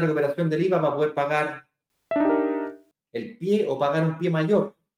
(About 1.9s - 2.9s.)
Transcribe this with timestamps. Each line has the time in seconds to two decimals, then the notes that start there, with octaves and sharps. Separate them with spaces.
2.11 E5
2.16 D4
2.20 D#4
2.25 G4
2.29 A#4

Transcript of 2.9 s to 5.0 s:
el pie o pagar un pie mayor.